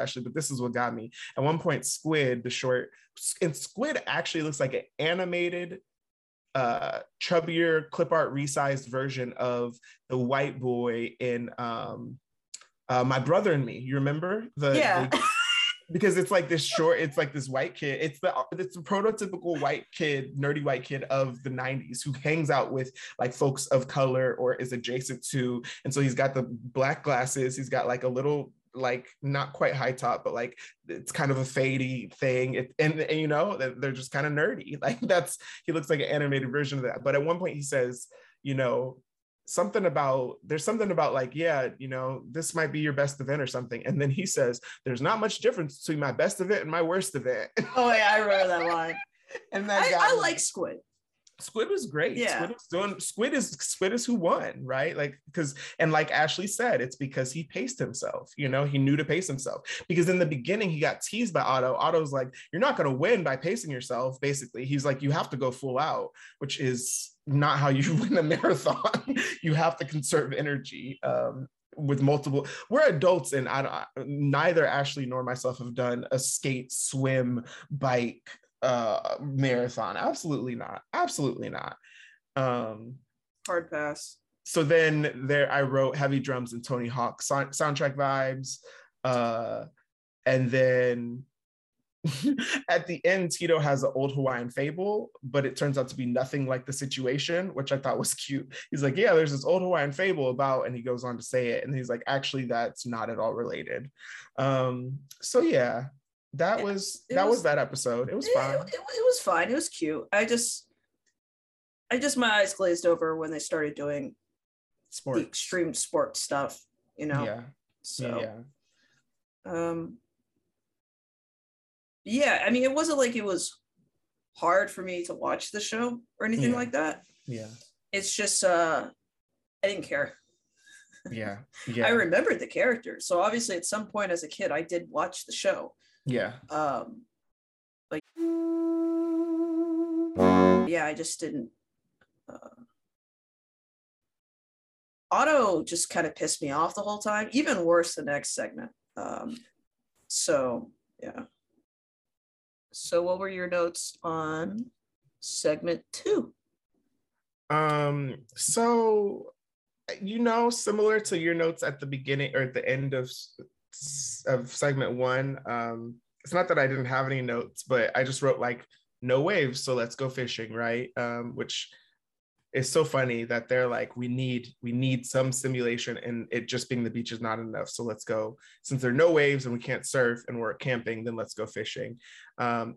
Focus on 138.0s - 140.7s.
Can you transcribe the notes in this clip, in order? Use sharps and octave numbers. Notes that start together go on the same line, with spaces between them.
E4
F#2 A#3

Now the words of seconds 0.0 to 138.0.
actually, but this is what got me. At one point, Squid, the short, and Squid actually looks like an animated, uh, chubbier clip art resized version of the white boy in um, uh, My Brother and Me. You remember the yeah. The, because it's like this short, it's like this white kid. It's the it's the prototypical white kid, nerdy white kid of the 90s who hangs out with like folks of color or is adjacent to. And so he's got the black glasses, he's got like a little like not quite high top, but like it's kind of a fadey thing. It, and, and you know, they're just kind of nerdy. Like that's he looks like an animated version of that. But at one point he says, you know, something about there's something about like yeah you know this might be your best event or something. And then he says there's not much difference between my best event and my worst event. Oh yeah i remember that line. And that I, I like squid Squid was great. Yeah. Squid was doing Squid is Squid is who won, right? Like because and like Ashley said, it's because he paced himself. You know, he knew to pace himself. Because in the beginning, he got teased by Otto. Otto's like, "You're not going to win by pacing yourself." Basically, he's like, "You have to go full out," which is not how you win a marathon. you have to conserve energy. Um, with multiple we're adults and I, neither ashley nor myself have done a skate swim bike uh marathon absolutely not absolutely not um hard pass so then there i wrote heavy drums and tony hawk so- soundtrack vibes uh and then at the end, Tito has an old Hawaiian fable, but it turns out to be nothing like the situation, which I thought was cute. He's like, Yeah, there's this old Hawaiian fable about, and he goes on to say it. And he's like, Actually, that's not at all related. Um, so yeah, that was that was, was, that episode. It was fine. It, it, it was fine. It was cute. I just I just my eyes glazed over when they started doing sport extreme sport stuff, you know. Yeah. So yeah. Um yeah, I mean it wasn't like it was hard for me to watch the show or anything yeah. like that. Yeah. It's just uh I didn't care. Yeah. Yeah. I remembered the characters. So obviously at some point as a kid I did watch the show. Yeah. Um, but